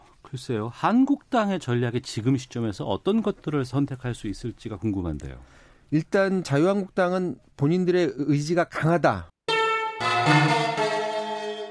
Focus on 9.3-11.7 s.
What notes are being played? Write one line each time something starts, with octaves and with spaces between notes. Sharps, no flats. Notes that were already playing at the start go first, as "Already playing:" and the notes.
A4
A2
C#3
A3
G#3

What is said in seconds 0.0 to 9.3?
글쎄요. 한국당의 전략이 지금 시점에서 어떤 것들을 선택할 수 있을지가 궁금한데요. 일단 자유한국당은 본인들의 의지가 강하다.